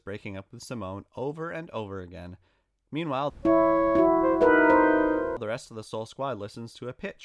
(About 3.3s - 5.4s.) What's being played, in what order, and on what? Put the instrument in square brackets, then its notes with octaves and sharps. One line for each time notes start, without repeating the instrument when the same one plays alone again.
[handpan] E4 [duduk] C#5
[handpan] E4 F#4
[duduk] C5
[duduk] D#4 [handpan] A#4 B4 E5
[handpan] C5